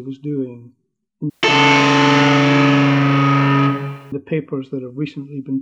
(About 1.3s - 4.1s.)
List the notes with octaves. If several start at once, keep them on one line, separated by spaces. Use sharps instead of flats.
C#3 A4